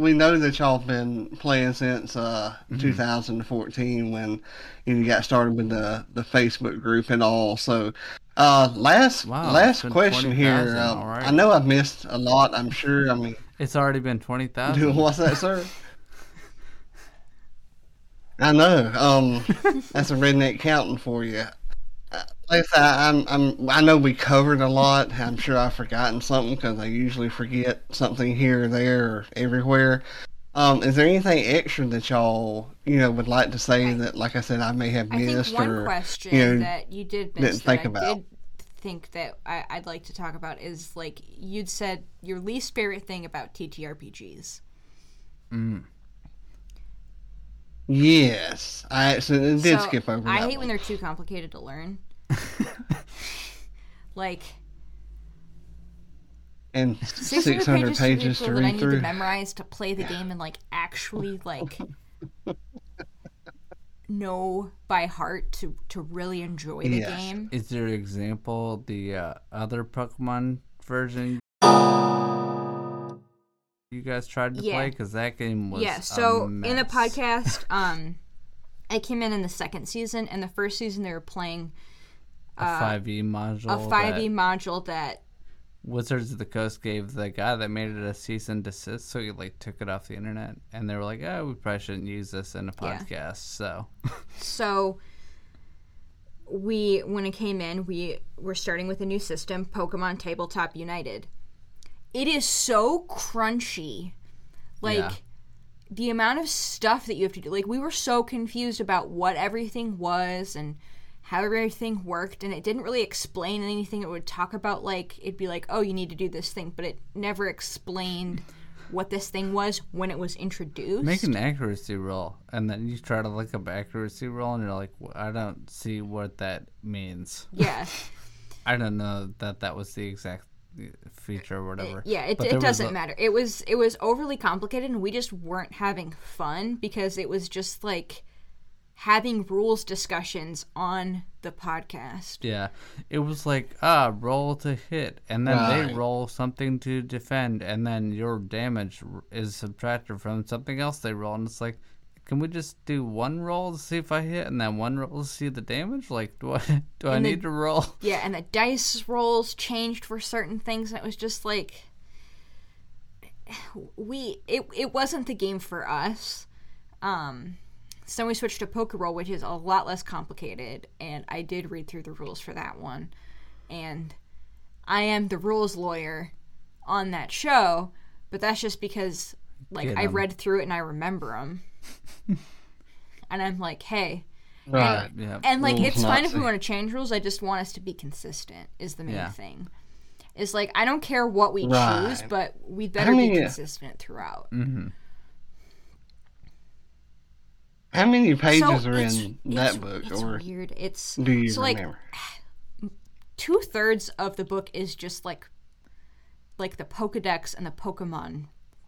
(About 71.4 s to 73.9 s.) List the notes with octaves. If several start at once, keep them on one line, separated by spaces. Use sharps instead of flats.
A#2 C#3 G#3 A#3 B3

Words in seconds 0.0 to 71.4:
we know that y'all've been playing since uh, Mm-hmm. 2014 when you got started with the the Facebook group and all. So, uh, last Wow, last question here. 20,000, Um, right. I know I've missed a lot. I'm sure. I mean, It's already been twenty thousand. what's that, sir? I know. Um, that's a redneck counting for you. Like I said, I'm, I'm, I know we covered a lot. I'm sure I've forgotten something because I usually forget something here or there or everywhere. Um, is there anything extra that y'all, you know, would like to say that, like I said, I may have I missed think one or, question you know, that you did didn't miss that think I about? did think that I, I'd like to talk about is like you'd said your least favorite thing about TTRPGs. Yes, I actually did So, skip over I that hate one. when they're too complicated to learn. like and 600, 600 pages, pages to, to read that I need through. to memorize to play the game and like actually like know by heart to to really enjoy the Yes. game. Is there an example the uh, other Pokemon version